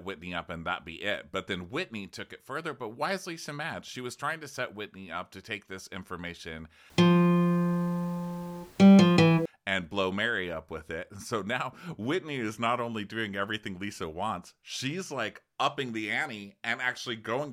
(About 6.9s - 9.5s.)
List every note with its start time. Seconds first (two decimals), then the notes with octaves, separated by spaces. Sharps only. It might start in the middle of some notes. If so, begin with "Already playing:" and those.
6.98 F3
8.80 G3
8.99 F3
9.18 E3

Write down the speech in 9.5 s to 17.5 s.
and blow Mary up with it. So now Whitney is not only doing everything Lisa wants, she's like upping the ante and actually going